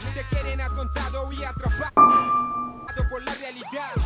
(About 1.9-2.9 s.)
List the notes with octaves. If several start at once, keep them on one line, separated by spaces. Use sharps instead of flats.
D6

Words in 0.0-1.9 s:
Te quieren atontado y atrapado